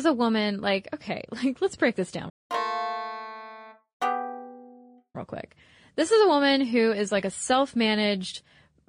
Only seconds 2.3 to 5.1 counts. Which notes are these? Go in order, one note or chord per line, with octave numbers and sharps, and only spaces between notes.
A3 A#3 F4
B3 G4 G#4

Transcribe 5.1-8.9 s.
real quick. This is a woman who is like a self-managed